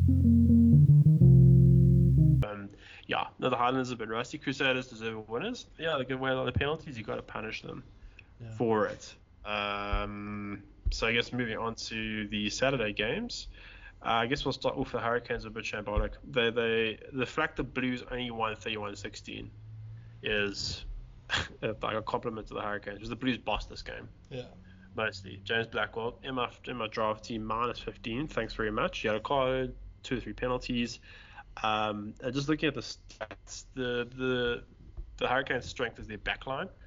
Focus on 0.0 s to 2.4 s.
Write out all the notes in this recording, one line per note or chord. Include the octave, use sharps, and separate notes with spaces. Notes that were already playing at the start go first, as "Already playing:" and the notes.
Already playing: F2 C3
C4
A#3
A#3
D3
D3
D#3
C2 C3 F3
D#3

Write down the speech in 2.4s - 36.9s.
And yeah, no, the Highlanders have been rusty. Crusaders deserve winners. Yeah, they give away a lot of penalties. You've got to punish them yeah. for it. Um, so I guess moving on to the Saturday games. Uh, I guess we'll start with the Hurricanes a bit shambolic. They, they, the fact the Blues only won 31-16 is like a compliment to the Hurricanes because the Blues bossed this game yeah. Mostly. James Blackwell in my in my draft team minus 15. Thanks very much. He had a card, two or three penalties. Um, and just looking at the stats, the the the Hurricanes' strength is their back line,